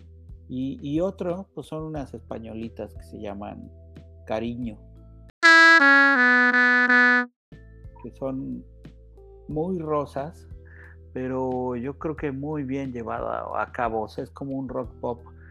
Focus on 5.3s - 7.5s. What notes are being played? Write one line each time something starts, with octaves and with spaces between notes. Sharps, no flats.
E4
C#4
B3
B3
B3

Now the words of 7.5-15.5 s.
que son muy rosas, pero yo creo que muy bien llevada a cabo. es como un rock pop